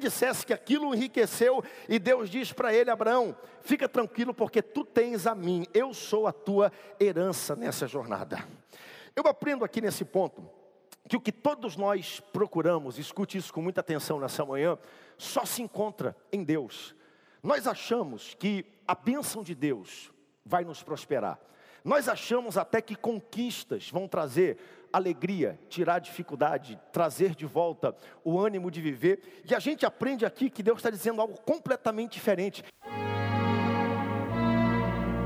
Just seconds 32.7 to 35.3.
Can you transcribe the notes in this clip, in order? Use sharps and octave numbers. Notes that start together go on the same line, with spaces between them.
G#2 F#3 A#3 C#4 G#4
A#1 A#2 F#3 A#3 E4